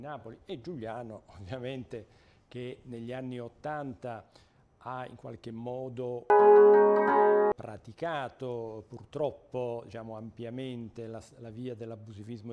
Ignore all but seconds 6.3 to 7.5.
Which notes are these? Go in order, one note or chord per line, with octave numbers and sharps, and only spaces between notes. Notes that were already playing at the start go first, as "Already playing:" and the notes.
Already playing: C#4 D#4 G#4 B4
B2 G#3
F#4
D#4
D#4
B2 G#3 C#4